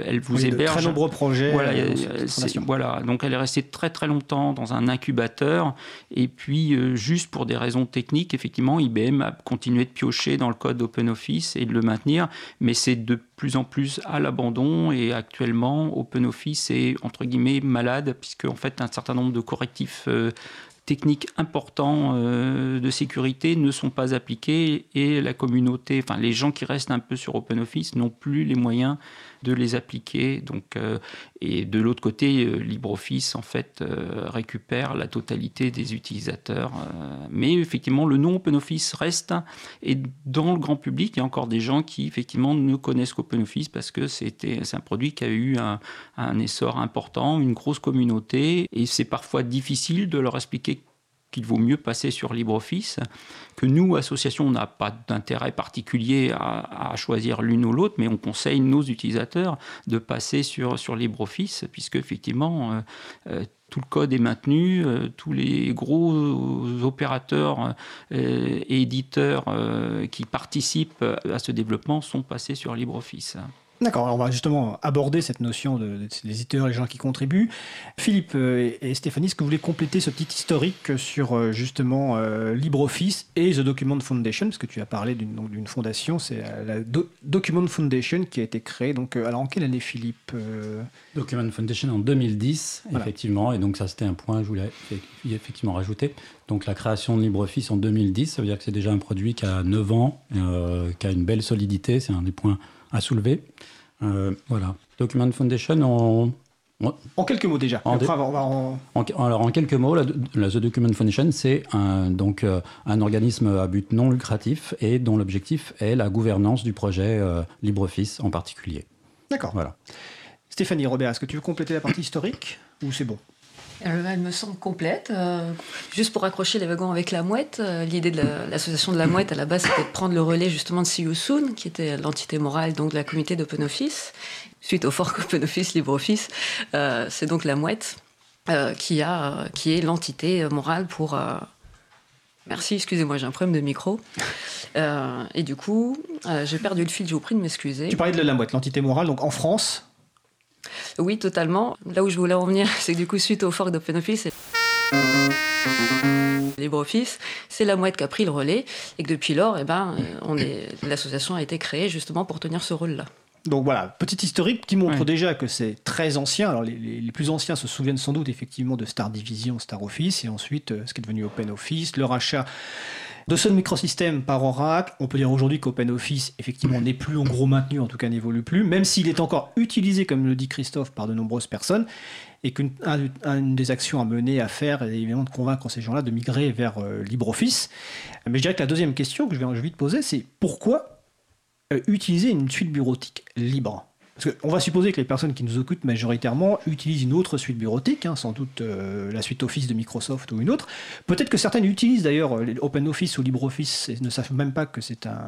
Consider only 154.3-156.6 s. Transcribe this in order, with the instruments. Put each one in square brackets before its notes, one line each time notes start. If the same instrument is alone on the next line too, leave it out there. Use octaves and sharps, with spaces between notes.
[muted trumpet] A#4
[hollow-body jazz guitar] C#3 [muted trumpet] C5
[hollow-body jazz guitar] C3
C#3
[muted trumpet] D#4
[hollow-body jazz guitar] C3 [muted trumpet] C4
[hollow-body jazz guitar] A#2
C3
[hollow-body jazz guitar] C#3 [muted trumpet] A#3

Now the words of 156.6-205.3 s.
LibreOffice, c'est la mouette qui a pris le relais et que depuis lors, eh ben, on est, l'association a été créée justement pour tenir ce rôle-là. Donc voilà, petit historique qui montre déjà que c'est très ancien. Alors les, plus anciens se souviennent sans doute effectivement de Star Division, Star Office, et ensuite euh, ce qui est devenu OpenOffice, le rachat de Sun Microsystem par Oracle. On peut dire aujourd'hui qu'OpenOffice effectivement n'est plus en gros maintenu, en tout cas n'évolue plus, même s'il est encore utilisé, comme le dit Christophe, par de nombreuses personnes et qu'une des actions à mener, à faire, est évidemment de convaincre ces gens-là de migrer vers euh, LibreOffice. Mais je dirais que la deuxième question que je vais envie de poser, c'est pourquoi euh, utiliser une suite bureautique libre? Parce qu'on va supposer que les personnes qui nous occupent majoritairement utilisent une autre suite bureautique, hein, sans doute euh, la suite Office de Microsoft ou une autre. Peut-être que certaines utilisent d'ailleurs OpenOffice ou LibreOffice et ne savent même pas que c'est